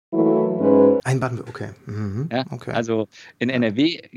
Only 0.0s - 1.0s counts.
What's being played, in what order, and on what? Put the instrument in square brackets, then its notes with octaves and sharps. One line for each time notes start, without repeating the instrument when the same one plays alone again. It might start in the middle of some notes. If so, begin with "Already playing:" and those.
[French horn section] E3 F#3 A3 A#3 E4
G#2 C#4 B4